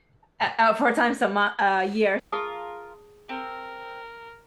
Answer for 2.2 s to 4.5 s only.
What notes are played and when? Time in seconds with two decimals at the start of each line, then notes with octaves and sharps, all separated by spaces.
2.32 F4 G#4 A#4 A5 D#6
3.29 C4 A#4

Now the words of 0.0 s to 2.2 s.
Uh, uh four times a month, uh, year.